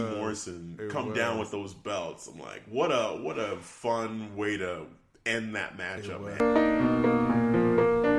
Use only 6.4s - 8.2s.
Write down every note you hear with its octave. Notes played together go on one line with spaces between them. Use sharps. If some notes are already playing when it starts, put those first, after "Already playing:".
Already playing: A#3 D4
D#4
B2
A#3
A#2
F3
A#3
D4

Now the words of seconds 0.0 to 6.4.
was. Morrison It come down with those belts. I'm like, what a what a fun way to end that matchup, It was.